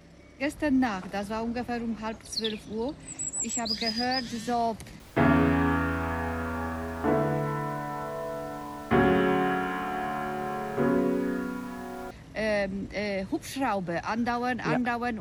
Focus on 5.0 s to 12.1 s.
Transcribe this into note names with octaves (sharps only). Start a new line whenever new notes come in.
E2 C#3 E3
D3 A3 E4 B4
D2 C#3 F#3
C#3 F#3 B3